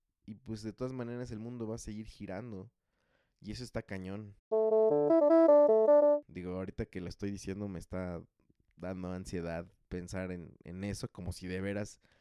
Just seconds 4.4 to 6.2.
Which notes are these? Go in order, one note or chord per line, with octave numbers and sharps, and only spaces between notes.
A3
A3
D3
E4
D4
E4
D4
A3
D4
D4